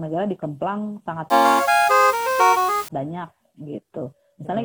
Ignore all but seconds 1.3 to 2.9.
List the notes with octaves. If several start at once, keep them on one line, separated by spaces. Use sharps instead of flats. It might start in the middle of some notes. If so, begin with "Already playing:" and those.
Already playing: A#3 C#4 F4
C#5 F5
F5 G#5
G#4 C5
A#4
C5
F#4 A#4
F#4
G#4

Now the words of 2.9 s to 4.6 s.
banyak gitu. Misalnya